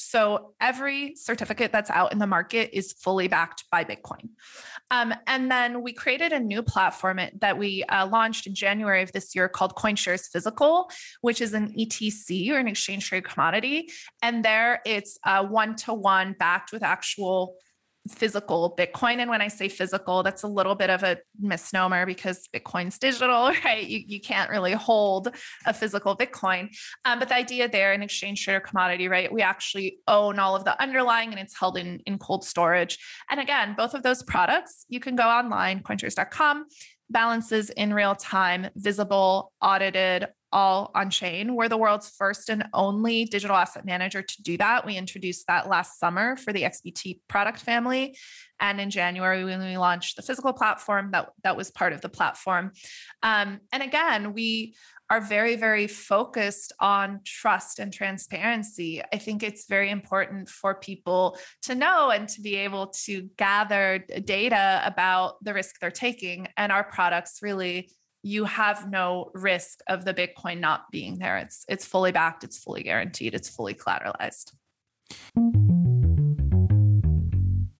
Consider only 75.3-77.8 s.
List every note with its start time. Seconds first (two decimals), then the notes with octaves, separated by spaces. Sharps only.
75.37 A#3
75.54 G#2
75.69 F3
75.85 B2
76.03 E2
76.17 D3
76.38 C#2
76.52 F#2
76.70 G#2
77.04 D#2
77.17 E1
77.32 F#1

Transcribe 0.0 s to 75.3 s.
So every certificate that's out in the market is fully backed by Bitcoin. Um, and then we created a new platform that we uh, launched in January of this year called CoinShares Physical, which is an ETC or an exchange trade commodity. And there it's one to one backed with actual physical Bitcoin. And when I say physical, that's a little bit of a misnomer because Bitcoin's digital, right? You, you can't really hold a physical Bitcoin. Um, but the idea there in exchange traded commodity, right? We actually own all of the underlying and it's held in, in cold storage. And again, both of those products, you can go online, coinshares.com, balances in real time, visible, audited, all on chain. We're the world's first and only digital asset manager to do that. We introduced that last summer for the XBT product family. And in January, when we launched the physical platform, that, that was part of the platform. Um, and again, we are very, very focused on trust and transparency. I think it's very important for people to know and to be able to gather data about the risk they're taking. And our products really you have no risk of the Bitcoin not being there. It's it's fully backed, it's fully guaranteed, it's fully collateralized.